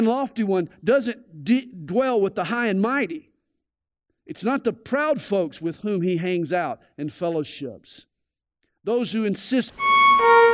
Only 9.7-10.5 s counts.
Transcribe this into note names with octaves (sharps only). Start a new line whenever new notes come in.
C#6
A#4